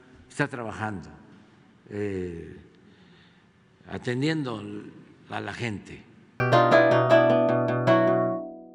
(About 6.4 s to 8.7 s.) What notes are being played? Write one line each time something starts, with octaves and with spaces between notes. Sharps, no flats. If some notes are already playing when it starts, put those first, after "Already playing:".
Already playing: B2 G4
D4 D#4 F4
B3 D4 E4
B2 D#4
B3 D4 E4
B3
B2
B2
F#3 E4 F#4
B2